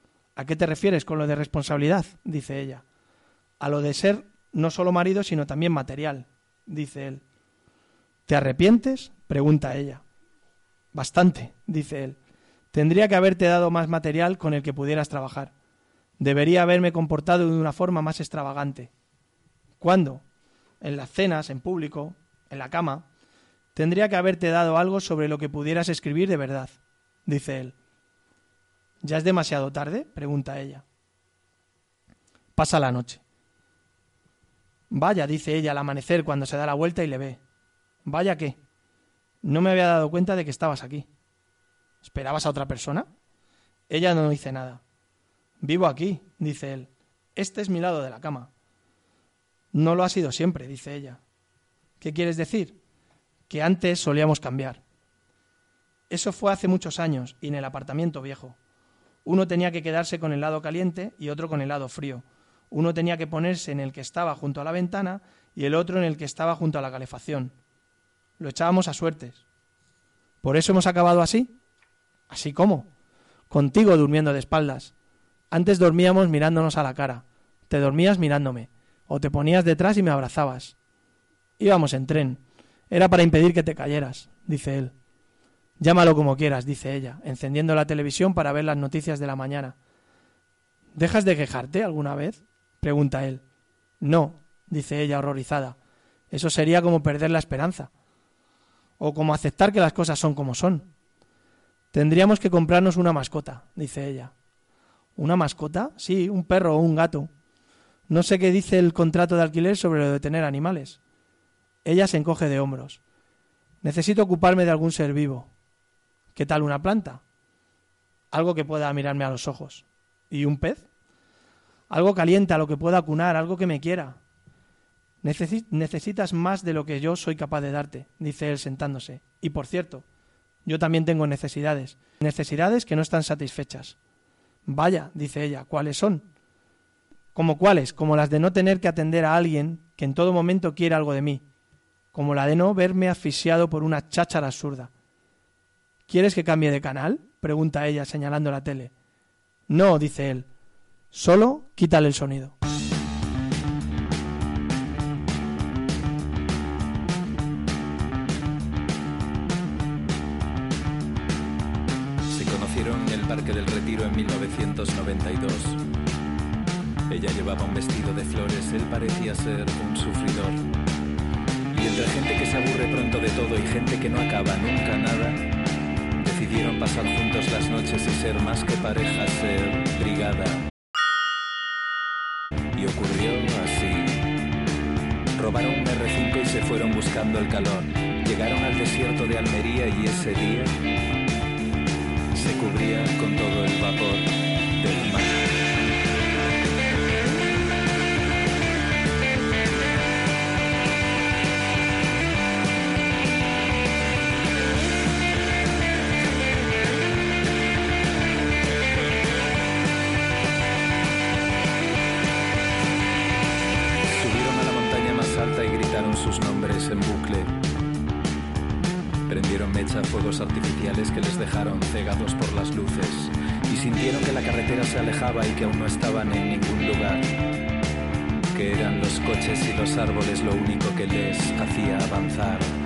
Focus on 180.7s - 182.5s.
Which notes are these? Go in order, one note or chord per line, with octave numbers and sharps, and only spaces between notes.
D#6 F6 F#6 A#6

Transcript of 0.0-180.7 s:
¿A qué te refieres con lo de responsabilidad? dice ella. A lo de ser no solo marido, sino también material, dice él. ¿Te arrepientes? pregunta ella. Bastante, dice él. Tendría que haberte dado más material con el que pudieras trabajar. Debería haberme comportado de una forma más extravagante. ¿Cuándo? En las cenas, en público, en la cama. Tendría que haberte dado algo sobre lo que pudieras escribir de verdad, dice él. ¿Ya es demasiado tarde? pregunta ella. Pasa la noche. Vaya, dice ella al amanecer cuando se da la vuelta y le ve. Vaya qué. No me había dado cuenta de que estabas aquí. ¿Esperabas a otra persona? Ella no dice nada. Vivo aquí, dice él. Este es mi lado de la cama. No lo ha sido siempre, dice ella. ¿Qué quieres decir? Que antes solíamos cambiar. Eso fue hace muchos años y en el apartamento viejo. Uno tenía que quedarse con el lado caliente y otro con el lado frío. Uno tenía que ponerse en el que estaba junto a la ventana y el otro en el que estaba junto a la calefacción. Lo echábamos a suertes. ¿Por eso hemos acabado así? ¿Así cómo? Contigo durmiendo de espaldas, antes dormíamos mirándonos a la cara. Te dormías mirándome. O te ponías detrás y me abrazabas. Íbamos en tren. Era para impedir que te cayeras, dice él. Llámalo como quieras, dice ella, encendiendo la televisión para ver las noticias de la mañana. ¿Dejas de quejarte alguna vez? Pregunta él. No, dice ella horrorizada. Eso sería como perder la esperanza. O como aceptar que las cosas son como son. Tendríamos que comprarnos una mascota, dice ella ¿Una mascota? Sí, un perro o un gato. No sé qué dice el contrato de alquiler sobre lo de tener animales. Ella se encoge de hombros. Necesito ocuparme de algún ser vivo. ¿Qué tal una planta? Algo que pueda mirarme a los ojos. ¿Y un pez? Algo caliente a lo que pueda acunar, algo que me quiera. Necesi- necesitas más de lo que yo soy capaz de darte, dice él sentándose. Y por cierto, yo también tengo necesidades. Necesidades que no están satisfechas. Vaya, dice ella, ¿cuáles son? ¿Como cuáles? Como las de no tener que atender a alguien que en todo momento quiere algo de mí. Como la de no verme asfixiado por una cháchara absurda. ¿Quieres que cambie de canal? pregunta ella señalando la tele. No, dice él. Solo quítale el sonido. Se conocieron en el Parque del Retiro en 1992. Ella llevaba un vestido de flores, él parecía ser un sufridor. Y entre gente que se aburre pronto de todo y gente que no acaba nunca nada, decidieron pasar juntos las noches y ser más que pareja, ser brigada.